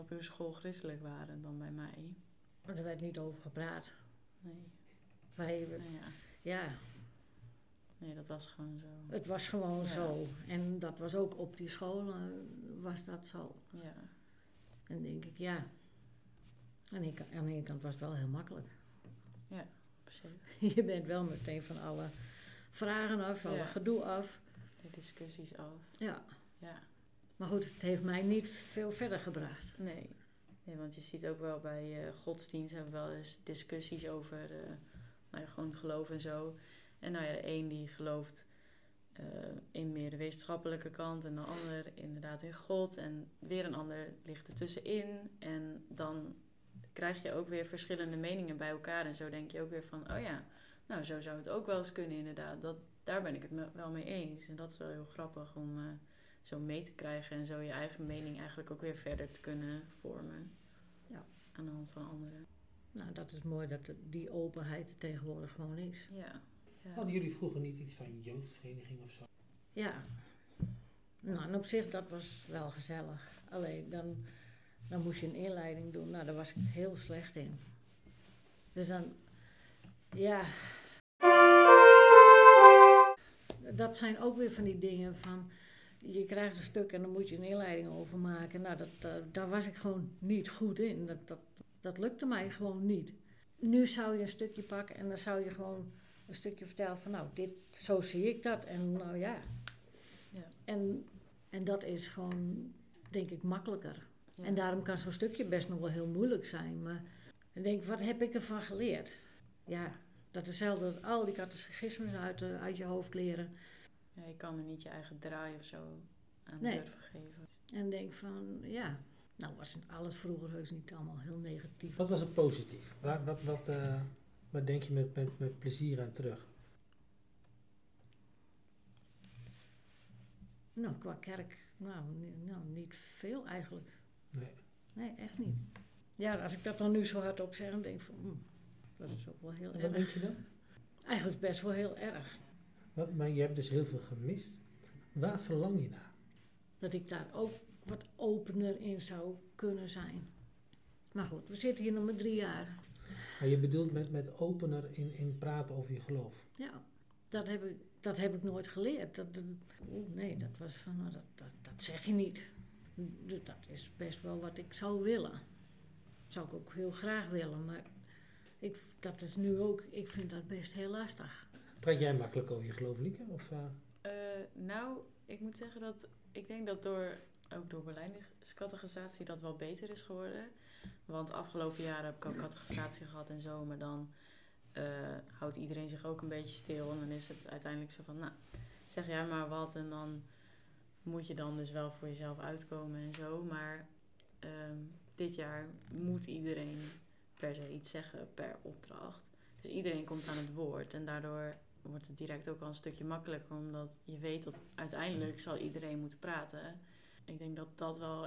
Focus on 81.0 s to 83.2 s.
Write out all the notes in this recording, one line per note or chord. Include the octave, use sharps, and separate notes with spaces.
F4 D5
A#4 C5
A4 C5
G4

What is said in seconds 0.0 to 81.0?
op uw school christelijk waren dan bij mij. Maar er werd niet over gepraat. Nee, Wij, nou ja, ja, nee dat was gewoon zo. het was gewoon Ja. zo. En dat was ook op die school, eh, was dat zo. Ja, En denk ik, ja. Aan de, ene kant- aan de ene kant was het wel heel makkelijk. op zich. Je bent wel meteen van alle vragen af, alle Ja. gedoe af. De discussies af. Ja, Ja, maar goed, het heeft mij niet veel verder gebracht. nee. Nee, want je ziet ook wel bij eh, godsdienst hebben we wel eens discussies over eh, nou ja, gewoon geloof en zo. En nou ja, de een die gelooft eh, in meer de wetenschappelijke kant en de ander inderdaad in God. En weer een ander ligt ertussenin. En dan krijg je ook weer verschillende meningen bij elkaar. En zo denk je ook weer van, oh ja, nou zo zou het ook wel eens kunnen inderdaad. Dat, daar ben ik het me- wel mee eens. En dat is wel heel grappig om eh, zo mee te krijgen. En zo je eigen mening eigenlijk ook weer verder te kunnen vormen. Ja. Aan de hand van anderen. Nou, dat is mooi dat die openheid er tegenwoordig gewoon is. Ja. ja. Hadden jullie vroeger niet iets van jeugdvereniging of zo? Ja. Nou, en op zich, dat was wel gezellig. Alleen, dan, dan moest je een inleiding doen. Nou, daar was ik heel slecht in. Dus dan, ja,